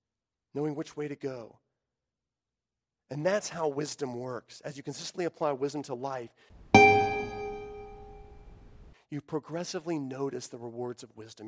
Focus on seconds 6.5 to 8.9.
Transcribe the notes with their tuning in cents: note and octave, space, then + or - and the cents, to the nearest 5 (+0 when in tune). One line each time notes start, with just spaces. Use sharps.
G#4 +0 G5 +0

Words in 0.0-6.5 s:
knowing which way to go. And that's how wisdom works. As you consistently apply wisdom to life,